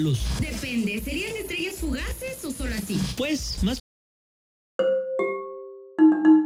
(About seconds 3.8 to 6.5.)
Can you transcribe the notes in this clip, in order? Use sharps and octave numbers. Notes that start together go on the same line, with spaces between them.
C5
G4
D#4
D4
D#4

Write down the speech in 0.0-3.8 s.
luz. Depende, ¿serían estrellas fugaces o solo así? Pues, más